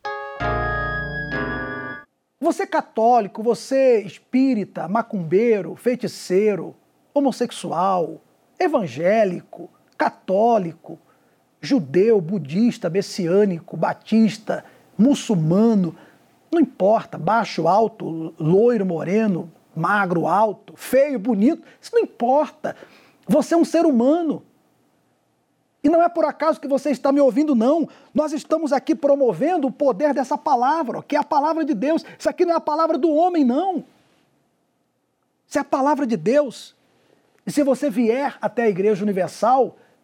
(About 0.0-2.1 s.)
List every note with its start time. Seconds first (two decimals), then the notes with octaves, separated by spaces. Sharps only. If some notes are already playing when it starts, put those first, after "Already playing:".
0.05 G#4 C#5
0.40 A#1 D3 G#3 D#5 F5 G#6
1.32 E2 G#2 C3 D4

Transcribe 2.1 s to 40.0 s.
Você católico, você espírita, macumbeiro, feiticeiro, homossexual, evangélico, católico, judeu, budista, messiânico, batista, muçulmano, não importa, baixo, alto, loiro, moreno, magro, alto, feio, bonito, isso não importa. Você é um ser humano. E não é por acaso que você está me ouvindo, não. Nós estamos aqui promovendo o poder dessa palavra, que é a palavra de Deus. Isso aqui não é a palavra do homem, não. Isso é a palavra de Deus. E se você vier até a Igreja Universal,